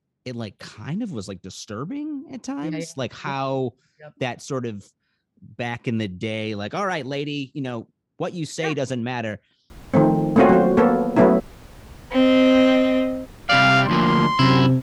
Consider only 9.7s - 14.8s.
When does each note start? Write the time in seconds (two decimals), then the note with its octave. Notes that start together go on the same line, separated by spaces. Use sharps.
9.94 D#3 F3 A3 C4
10.36 A3 A#3 C4 C#4 F4 F#4
10.49 F#3 C5
10.77 A#3 B3 A4 C#5
11.16 F#3 A3 B3 C#4 E4
12.12 C4 D#5
13.49 C3 G3 D5 F5
13.89 D2 F3 A#3 C6
14.39 F#2 C3 E4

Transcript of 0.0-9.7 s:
it like kind of was like disturbing at times. yeah. Like how Yep. that sort of back in the day, like, all right, lady, you know, what you say Yeah. doesn't matter.